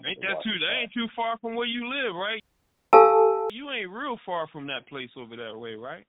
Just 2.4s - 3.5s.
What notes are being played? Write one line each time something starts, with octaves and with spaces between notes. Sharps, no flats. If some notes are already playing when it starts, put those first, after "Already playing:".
G4 A4 F5 G#5 A5 E6